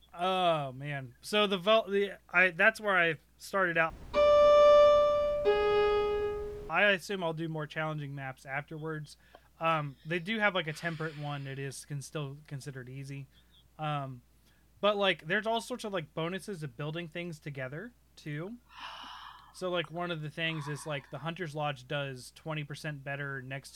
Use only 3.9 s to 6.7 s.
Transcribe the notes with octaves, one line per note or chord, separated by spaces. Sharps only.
D5
G#4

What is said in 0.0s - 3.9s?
Oh man. So the vol- the I that's where I started out.